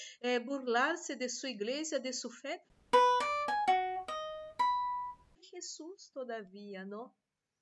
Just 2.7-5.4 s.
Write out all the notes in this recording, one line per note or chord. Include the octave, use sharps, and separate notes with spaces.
B4
D5
G#5
F#4
D#5
B5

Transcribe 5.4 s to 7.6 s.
Jesus, todavia, não?